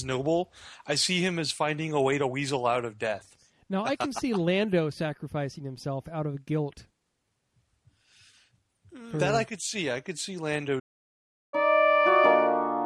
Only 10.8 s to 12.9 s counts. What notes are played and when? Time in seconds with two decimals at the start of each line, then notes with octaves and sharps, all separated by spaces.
11.54 D#4 D5
12.05 F4 F#4 D#5
12.23 D3 A#3 G#5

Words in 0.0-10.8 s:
noble, I see him as finding a way to weasel out of death. Now I can see Lando sacrificing himself out of guilt. For- That I could see. I could see Lando